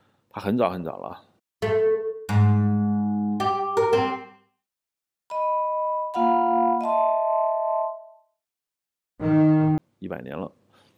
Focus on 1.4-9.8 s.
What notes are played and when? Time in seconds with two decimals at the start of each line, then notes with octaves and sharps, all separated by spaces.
1.62 A3
2.29 G#2
3.40 G4
3.77 A#4
3.93 C4
5.30 D#5 B5
6.14 A#3 F4 F5 F#5 B5
6.81 D#5 E5 A5 C6
9.22 D#3